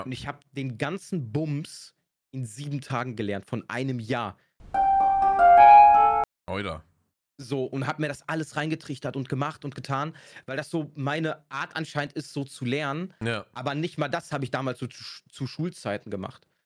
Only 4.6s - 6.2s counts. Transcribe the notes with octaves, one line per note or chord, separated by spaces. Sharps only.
G5
D6
G4
F5
G#5
A4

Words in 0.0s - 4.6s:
Und ich habe den ganzen Bums in sieben Tagen gelernt, von einem Jahr.